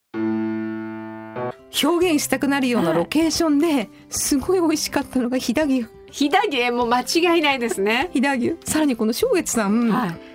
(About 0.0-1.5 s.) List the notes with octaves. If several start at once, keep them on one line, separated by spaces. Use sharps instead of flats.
A2
B2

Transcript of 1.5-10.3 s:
表現したくなるようなロケーションですごい美味しかったのが飛騨牛。飛騨牛？も間違いないですね。飛騨牛？さらにこの正月さん、はい。